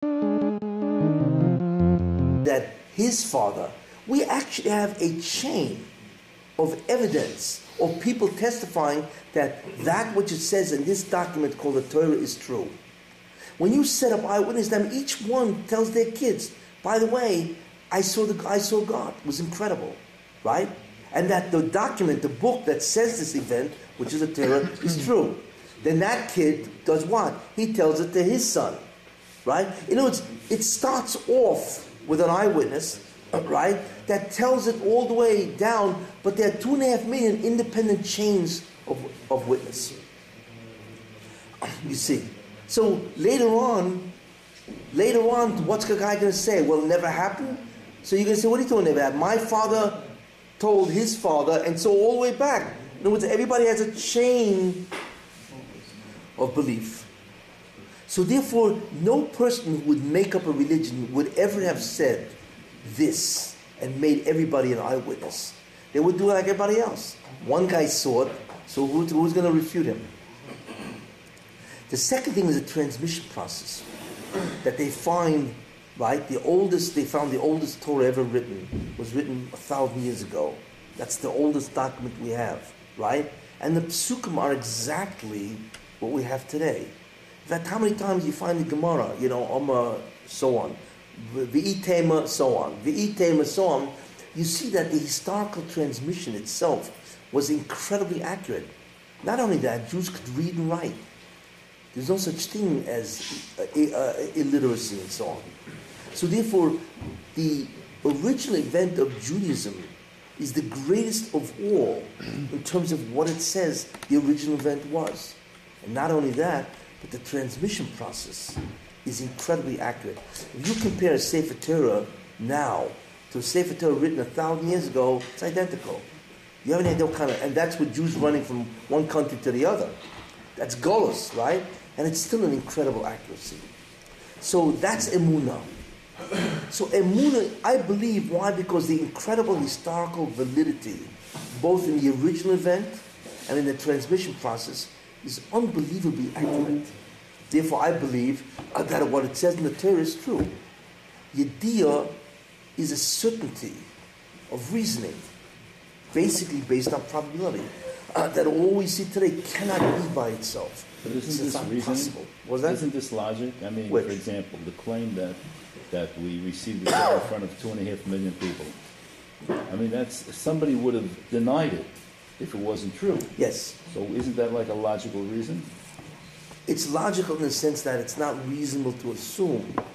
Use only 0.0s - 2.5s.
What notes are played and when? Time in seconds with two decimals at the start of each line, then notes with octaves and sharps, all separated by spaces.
0.03 D4
0.22 G#3
0.41 G#3
0.62 G#3
0.82 D4
1.01 D#3
1.20 C3
1.41 F3
1.60 F3
1.80 F2
1.99 F2
2.19 C3